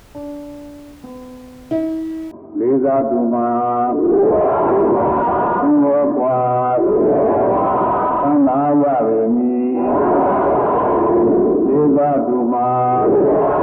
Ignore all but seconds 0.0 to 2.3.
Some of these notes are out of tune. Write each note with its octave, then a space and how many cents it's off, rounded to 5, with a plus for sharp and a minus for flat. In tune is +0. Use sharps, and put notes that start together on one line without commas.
D4 -20
B3 +40
E4 -45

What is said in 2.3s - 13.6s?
လေးစားသူမှာသင်္ဘောကွာသံသာရပေမည်။လေးစားသူမှာ